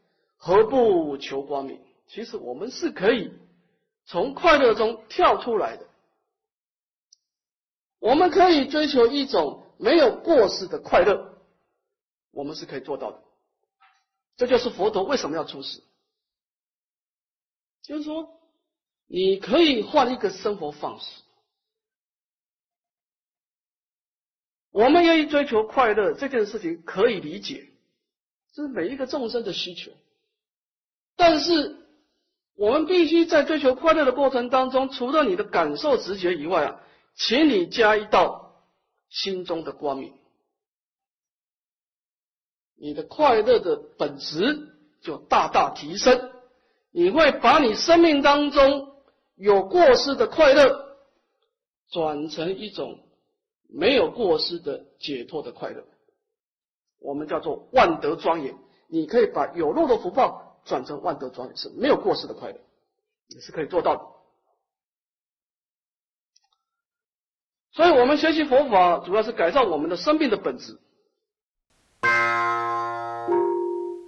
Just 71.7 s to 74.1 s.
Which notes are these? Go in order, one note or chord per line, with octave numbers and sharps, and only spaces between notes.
A#2 C6 G6 C7
F4 G4 A#5